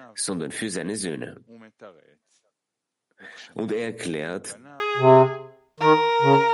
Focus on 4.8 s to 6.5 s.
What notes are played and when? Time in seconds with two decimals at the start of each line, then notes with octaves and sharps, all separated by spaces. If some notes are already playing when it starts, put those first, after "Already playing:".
Already playing: G#4
4.97 C3
5.80 D#3 A#4
6.22 C#3